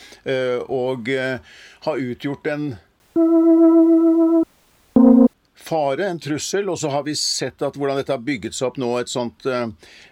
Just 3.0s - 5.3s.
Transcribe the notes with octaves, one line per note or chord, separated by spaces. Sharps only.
E4
A#3 C4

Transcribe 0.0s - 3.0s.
eh, og eh, har utgjort en